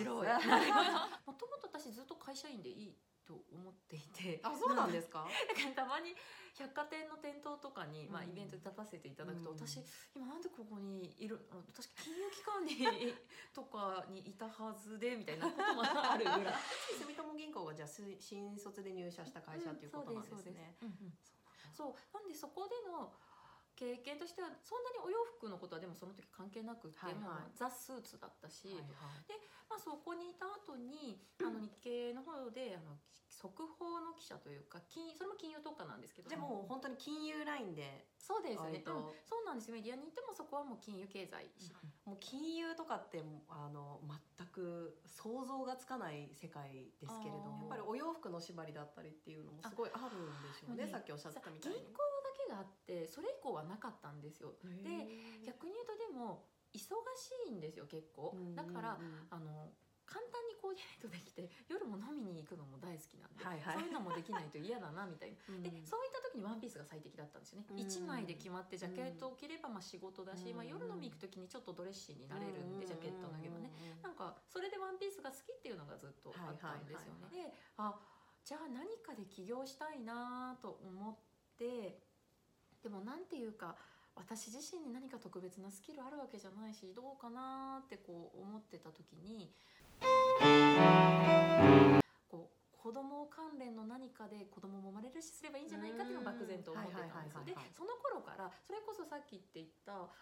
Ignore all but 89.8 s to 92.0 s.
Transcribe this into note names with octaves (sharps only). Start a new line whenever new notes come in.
C5
D3 D4 A4
E3 F#3
E4
G2 C#3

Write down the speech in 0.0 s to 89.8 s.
面白い。もともと私ずっと会社員でいいと思っていて。あそうなんですか？だからたまに百貨店の店頭とかに、まあ、うんイベントで立たせていただくと、うん。私今なんでここにいるあ確か金融機関にとかにいたはずでみたいなこともあるぐらい住友銀行がじゃあす新卒で入社した会社っていうことなんですね。そうなんでそこでの経験としてはそんなにお洋服のことはでもその時関係なくて、はいはい。ザ・スーツだったし、はいはい。まあ、そこにいた後に あの日経の方であの速報の記者というか金それも金融特化なんですけど。でも本当に金融ラインでそうですね、うん。そうなんですメディアに行ってもそこはもう金融経済、もう金融とかってあの全く想像がつかない世界ですけれども。やっぱりお洋服の縛りだったりっていうのもすごいあるんでしょうね。あさっきおっしゃってたみたいに。銀行があってそれ以降はなかったんですよ。で逆に言うとでも忙しいんですよ結構。だから、あの簡単にコーディネートできて夜も飲みに行くのも大好きなんで、はいはい。そういうのもできないと嫌だなみたいな。うん。でそういった時にワンピースが最適だったんですよね、うん1枚で決まってジャケットを着ればまあ仕事だし、うんまあ、夜飲み行く時にちょっとドレッシーになれるんで、ジャケット脱げばねうんなんかそれでワンピースが好きっていうのがずっとあったんですよね。であじゃあ何かで起業したいなと思っってでもなんていうか私自身に何か特別なスキルあるわけじゃないしどうかなってこう思ってた時に